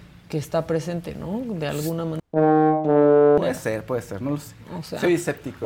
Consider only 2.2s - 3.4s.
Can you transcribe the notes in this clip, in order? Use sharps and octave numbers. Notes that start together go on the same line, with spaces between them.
D#3
D3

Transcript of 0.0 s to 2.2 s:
que está presente, ¿no? De alguna manera.